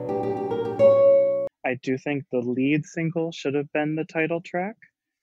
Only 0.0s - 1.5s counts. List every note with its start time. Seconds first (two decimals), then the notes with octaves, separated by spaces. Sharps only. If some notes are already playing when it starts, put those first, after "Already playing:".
Already playing: B2 F#3 B3 D4
0.09 G4
0.23 G4
0.37 G4
0.51 A#4
0.65 G4
0.79 C#5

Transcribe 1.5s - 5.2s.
I do think the lead single should have been the title track,